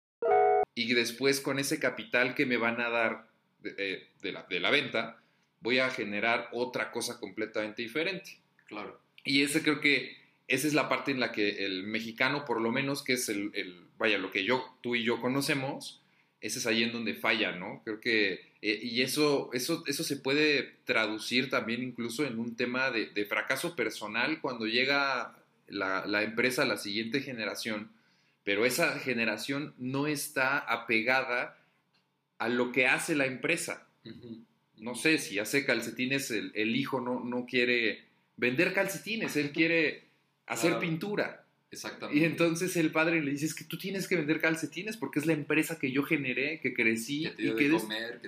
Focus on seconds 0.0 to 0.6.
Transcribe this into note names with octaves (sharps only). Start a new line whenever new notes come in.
G#4 A#4 E5 F#5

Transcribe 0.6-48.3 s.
Y después con ese capital que me van a dar de, eh, de la, de la venta, voy a generar otra cosa completamente diferente. Claro. Y ese creo que esa es la parte en la que el mexicano, por lo menos, que es el, el- vaya, lo que yo, tú y yo conocemos, ese es ahí en donde falla, ¿no? Creo que, eh, y eso, eso, eso se puede traducir también incluso en un tema de, de fracaso personal cuando llega la, la empresa a la siguiente generación, pero esa generación no está apegada a lo que hace la empresa no sé, si hace calcetines, el, el hijo no, no quiere vender calcetines, él quiere hacer pintura. Exactamente. Y entonces el padre le dice, es que tú tienes que vender calcetines porque es la empresa que yo generé, que crecí que te y dio que de comer, que